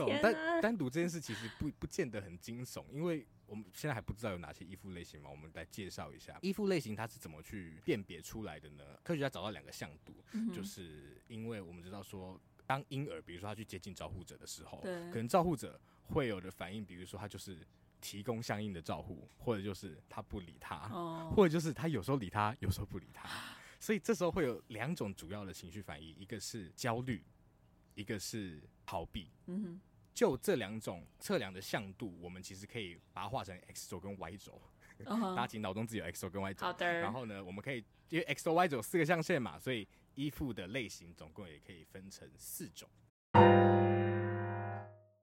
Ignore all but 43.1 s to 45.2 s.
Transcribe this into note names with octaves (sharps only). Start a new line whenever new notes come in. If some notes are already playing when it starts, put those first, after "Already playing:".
G#2 G3 F4 B4 A#5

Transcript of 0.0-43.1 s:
天哪！但单独这件事其实不不见得很惊悚，因为我们现在还不知道有哪些衣服类型嘛。我们来介绍一下衣服类型它是怎么去辨别出来的呢？科学家找到两个向度，嗯、就是因为我们知道说。当婴儿，比如说他去接近照护者的时候，对可能照护者会有的反应，比如说他就是提供相应的照护，或者就是他不理他，哦、或者就是他有时候理他，有时候不理他。所以这时候会有两种主要的情绪反应，一个是焦虑，一个是逃避。嗯哼，就这两种测量的向度，我们其实可以把它画成 X 轴跟 Y 轴。Uh huh. 大家请脑中只有 X 轴跟 Y 轴。好的。然后呢，我们可以 因为 X 轴 Y 轴有四个象限嘛，所以依附的类型总共也可以分成四种。